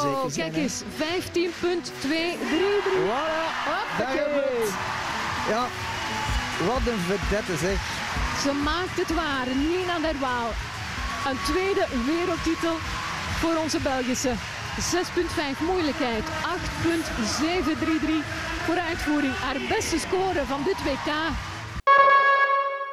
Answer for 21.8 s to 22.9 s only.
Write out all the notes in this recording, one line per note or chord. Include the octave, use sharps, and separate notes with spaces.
C#5
C#5
C#5